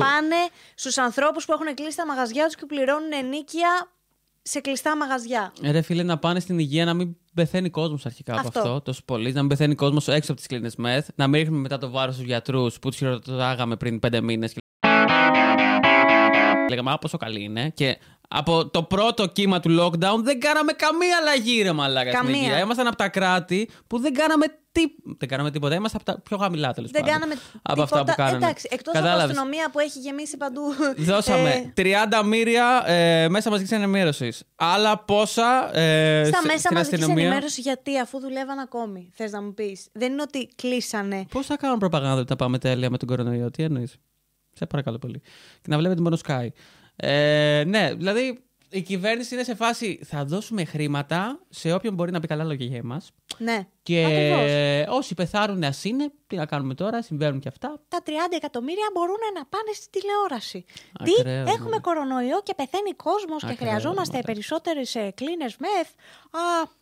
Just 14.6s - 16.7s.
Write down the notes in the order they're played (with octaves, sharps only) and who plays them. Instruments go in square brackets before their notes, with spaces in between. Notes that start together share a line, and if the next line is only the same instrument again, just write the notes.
[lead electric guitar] E3 [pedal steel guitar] A3 C#4
[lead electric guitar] E3 [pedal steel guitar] C4 D#4
[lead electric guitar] A2
G#2
[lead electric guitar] C3 [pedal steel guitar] C#4 E4
[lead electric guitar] A2
G#2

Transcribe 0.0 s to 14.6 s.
πάνε στους ανθρώπους που έχουν κλείσει τα μαγαζιά τους και πληρώνουν ενίκεια σε κλειστά μαγαζιά. Ε, Ρε φίλε, να πάνε στην υγεία να μην πεθαίνει κόσμος αρχικά από Αυτό. αυτό. Τόσο πολύ. Να μην πεθαίνει κόσμος έξω από τις κλίνες μεθ. Να μην ρίχνουμε μετά το βάρος στους γιατρούς που τους χειροτάγαμε πριν πέντε μήνες και